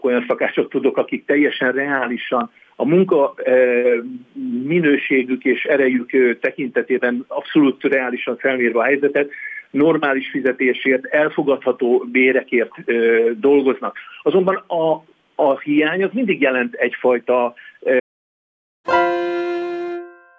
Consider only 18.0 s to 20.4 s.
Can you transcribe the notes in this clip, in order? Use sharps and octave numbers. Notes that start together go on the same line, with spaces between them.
F4 C5 F5 B5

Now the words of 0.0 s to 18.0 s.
olyan szakácsot tudok, akik teljesen reálisan a munka minőségük és erejük tekintetében abszolút reálisan felmérve a helyzetet, normális fizetésért, elfogadható bérekért dolgoznak. Azonban a, a hiány az mindig jelent egyfajta,